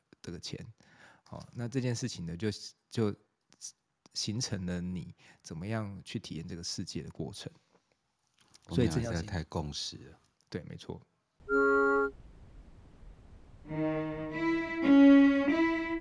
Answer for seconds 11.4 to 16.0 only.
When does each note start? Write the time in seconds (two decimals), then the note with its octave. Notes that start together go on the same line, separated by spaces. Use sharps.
11.50 C#4 G#4 F6
13.70 D#3
14.33 E4
14.83 C#4
15.52 E4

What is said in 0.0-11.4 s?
这个钱？好，那这件事情呢，就就形成了你怎么样去体验这个世界的过程。所以这现在太共识了。对，没错。